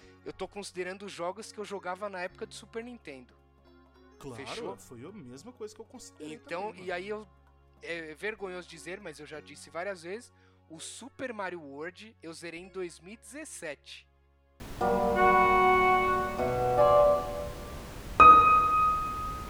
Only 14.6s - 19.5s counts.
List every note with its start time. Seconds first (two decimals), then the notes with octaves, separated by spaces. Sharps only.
14.81 F#3 G3 A#3
15.16 F#4
16.38 B2 E5
16.78 C5 D5 G#5
18.20 D#6